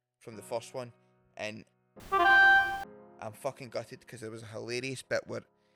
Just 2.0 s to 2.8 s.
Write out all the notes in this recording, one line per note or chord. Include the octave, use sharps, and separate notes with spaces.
G4
F4
G5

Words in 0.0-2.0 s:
from the first one, and